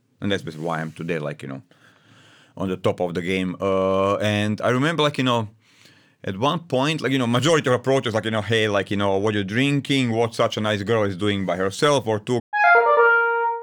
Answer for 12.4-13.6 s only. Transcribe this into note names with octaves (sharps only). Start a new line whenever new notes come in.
G#5
F5
A#4
D5
A#4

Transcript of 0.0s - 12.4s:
and that's why I'm today, like, you know, on the top of the game. Uh, and I remember, like, you know. At one point, like you know, majority of approaches, like you know, hey, like you know, what you're drinking, what such a nice girl is doing by herself, or two